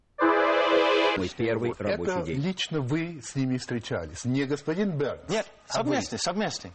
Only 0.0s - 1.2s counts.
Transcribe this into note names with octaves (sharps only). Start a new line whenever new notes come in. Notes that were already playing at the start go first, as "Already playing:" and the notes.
E4 G#4 B4 C5 D5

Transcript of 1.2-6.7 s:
первый рабочий Это день. лично вы с ними встречались, не господин Бернс. Нет, совместно, а совместно.